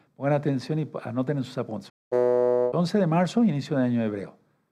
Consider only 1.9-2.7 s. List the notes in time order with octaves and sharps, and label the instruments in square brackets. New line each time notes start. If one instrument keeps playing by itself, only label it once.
[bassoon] B2